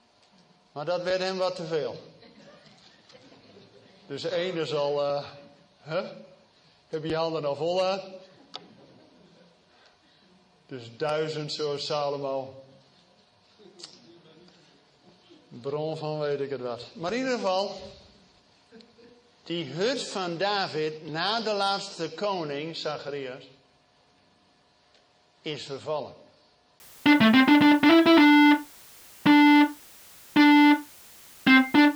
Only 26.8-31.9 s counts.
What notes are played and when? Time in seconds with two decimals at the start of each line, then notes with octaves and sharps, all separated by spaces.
27.06 D4
27.21 A3
27.34 C4
27.48 D4
27.62 D4
27.84 D4
27.89 E4
28.06 E4
28.17 D4
29.27 D4
30.37 D4
31.47 C4
31.75 D4